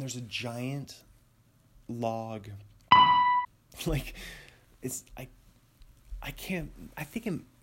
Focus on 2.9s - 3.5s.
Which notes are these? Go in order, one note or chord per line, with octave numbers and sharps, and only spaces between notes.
B5